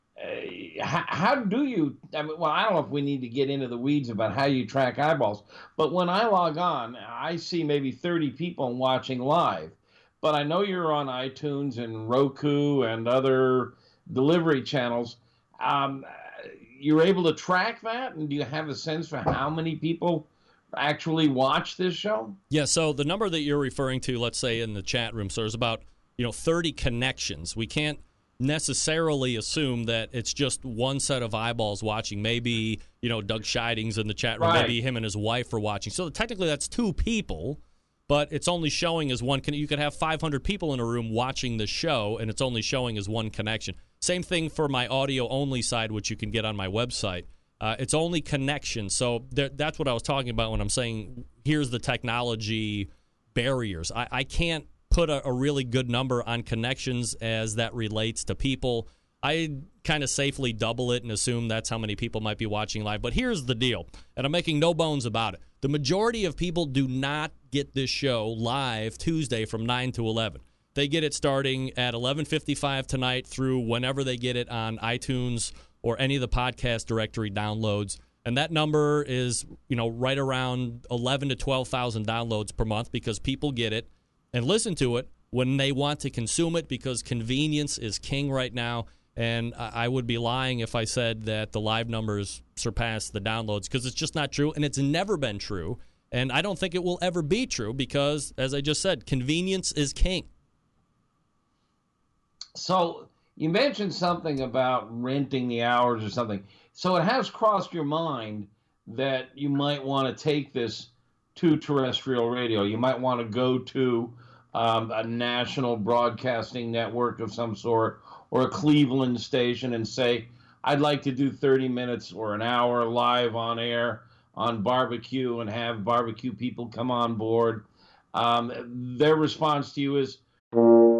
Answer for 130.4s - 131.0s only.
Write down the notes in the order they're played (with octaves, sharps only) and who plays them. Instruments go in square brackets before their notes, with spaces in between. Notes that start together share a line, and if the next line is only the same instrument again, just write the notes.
[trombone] A#2